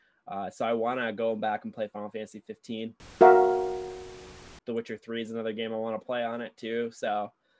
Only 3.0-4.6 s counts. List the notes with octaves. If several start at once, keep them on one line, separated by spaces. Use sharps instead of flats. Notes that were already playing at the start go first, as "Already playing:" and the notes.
F#4 A#4 E5 F5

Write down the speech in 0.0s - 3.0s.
Uh, so I want to go back and play Final Fantasy 15.